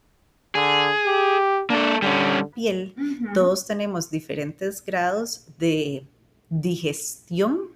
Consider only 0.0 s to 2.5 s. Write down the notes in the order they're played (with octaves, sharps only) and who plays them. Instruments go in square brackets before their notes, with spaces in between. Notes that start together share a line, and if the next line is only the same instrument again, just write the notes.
[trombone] D3 [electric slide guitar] G#4
[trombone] G4
[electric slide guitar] A#3 A4 [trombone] D4
[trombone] D3 [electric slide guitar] G3 C#4